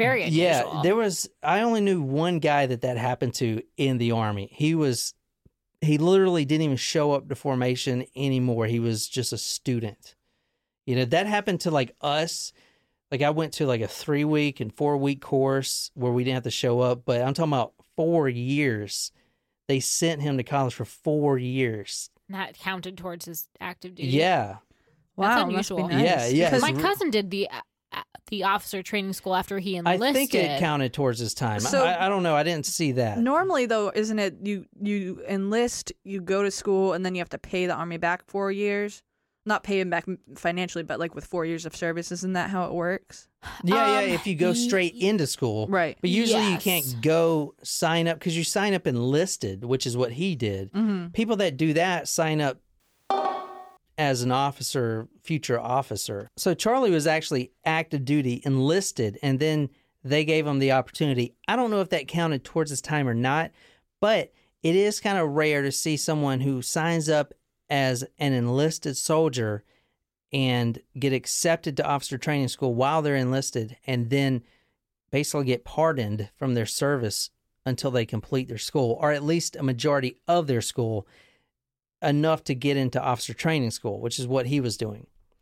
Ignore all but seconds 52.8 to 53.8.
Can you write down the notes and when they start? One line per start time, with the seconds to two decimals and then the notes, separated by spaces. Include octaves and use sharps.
53.10 G4
53.18 D#4
53.25 F#4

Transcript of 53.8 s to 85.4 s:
as an officer, future officer. So Charlie was actually active duty, enlisted, and then they gave him the opportunity. I don't know if that counted towards his time or not, but it is kind of rare to see someone who signs up as an enlisted soldier and get accepted to officer training school while they're enlisted and then basically get pardoned from their service until they complete their school or at least a majority of their school enough to get into officer training school which is what he was doing.